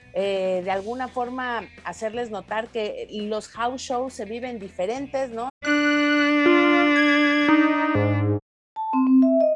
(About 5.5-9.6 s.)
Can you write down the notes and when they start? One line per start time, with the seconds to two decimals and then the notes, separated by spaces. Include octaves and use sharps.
5.65 D4 F#6
6.46 F4
6.96 G#6
7.48 D#4
7.95 G#2
8.76 A5
8.93 C4
9.07 C4
9.22 E5
9.41 D#5